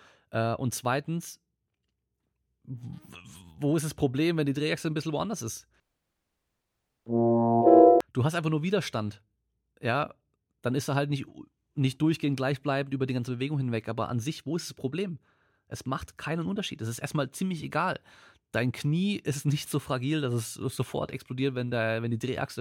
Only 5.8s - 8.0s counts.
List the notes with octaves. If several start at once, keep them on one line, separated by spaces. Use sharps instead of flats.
A#2
E4 F4 G4 A#4 B4 C#5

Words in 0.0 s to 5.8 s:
Äh, und zweitens, wo ist das Problem, wenn die Drehachse ein bisschen woanders ist?